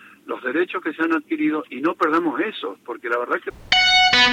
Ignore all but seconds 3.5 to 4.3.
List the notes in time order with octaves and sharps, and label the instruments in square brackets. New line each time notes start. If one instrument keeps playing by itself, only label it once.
[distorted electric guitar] F#5
B3